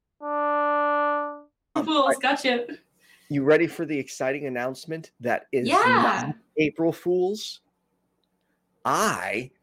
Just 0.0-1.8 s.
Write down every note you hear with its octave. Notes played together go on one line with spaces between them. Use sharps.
D4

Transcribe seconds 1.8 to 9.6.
Um, Fools, gotcha. You ready for the exciting announcement that is Yeah. April Fools? I